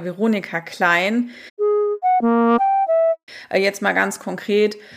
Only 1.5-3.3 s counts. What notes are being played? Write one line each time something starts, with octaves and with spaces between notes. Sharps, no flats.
G#4
F#5
A#3
G5
E5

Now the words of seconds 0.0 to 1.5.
Veronika Klein,